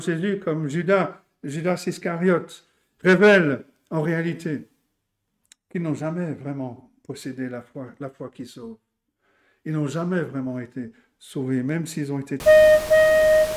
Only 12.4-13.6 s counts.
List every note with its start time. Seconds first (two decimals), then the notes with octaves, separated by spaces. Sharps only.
12.46 D#5
12.90 D#5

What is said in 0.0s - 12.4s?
Jésus, comme Judas, Judas Iscariote, révèlent en réalité qu'ils n'ont jamais vraiment possédé la foi, qui sauve. Ils n'ont jamais vraiment été sauvés, même s'ils ont été